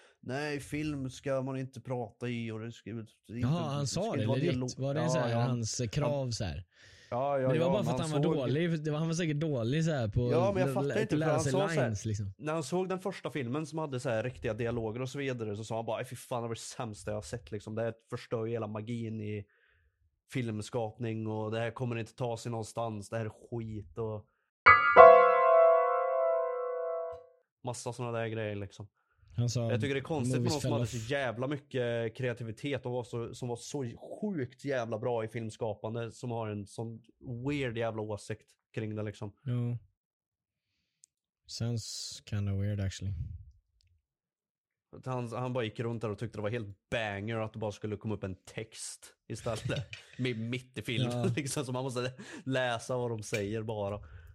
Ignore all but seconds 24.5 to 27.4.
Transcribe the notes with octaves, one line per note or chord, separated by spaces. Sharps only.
D6 D#6 F6 G#6 B6 C#7
B4 C5 E5 F5 C6 C#6